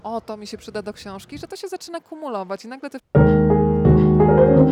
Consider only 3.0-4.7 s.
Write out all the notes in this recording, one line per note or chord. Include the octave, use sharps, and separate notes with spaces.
D#2 D#3 G#3 A#4
G#4
D#2 D#3 G#3 F#4
G#4
A#4
C5
C#4
D#3 C4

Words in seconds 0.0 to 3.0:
o to mi się przyda do książki, że to się zaczyna kumulować i nagle te